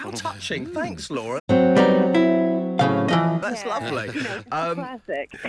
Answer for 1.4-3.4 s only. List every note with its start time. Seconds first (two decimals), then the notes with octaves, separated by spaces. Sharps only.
1.49 F#3 C4 F#4
1.77 G3 B3 D#4
2.14 E4
2.79 A2 C#3 F5
3.08 E3 F3 D#5